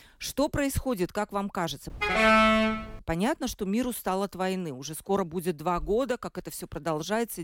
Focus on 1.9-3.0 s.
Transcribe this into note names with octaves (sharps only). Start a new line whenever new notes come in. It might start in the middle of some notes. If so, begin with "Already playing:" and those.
G#4
F#3
A3